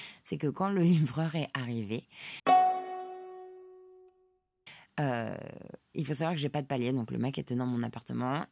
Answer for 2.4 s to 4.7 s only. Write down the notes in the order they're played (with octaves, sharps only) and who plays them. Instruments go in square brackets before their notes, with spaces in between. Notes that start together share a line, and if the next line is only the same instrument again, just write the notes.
[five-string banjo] F#4 F#5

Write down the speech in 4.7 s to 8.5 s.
euh, il faut savoir que j'ai pas de palier, donc le mec était dans mon appartement,